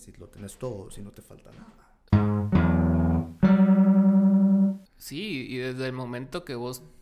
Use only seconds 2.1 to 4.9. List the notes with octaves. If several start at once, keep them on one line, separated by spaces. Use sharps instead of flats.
G#2
E2 F#3
F#3 G3